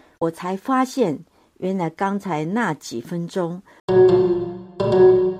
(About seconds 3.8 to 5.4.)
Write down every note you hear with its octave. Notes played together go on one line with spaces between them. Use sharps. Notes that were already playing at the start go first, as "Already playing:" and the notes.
F#3
F3
G3
F#3